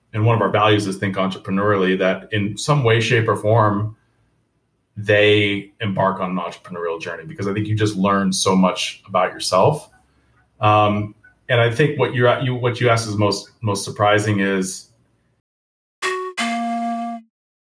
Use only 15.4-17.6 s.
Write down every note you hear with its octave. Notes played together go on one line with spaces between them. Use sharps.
F#4
A#3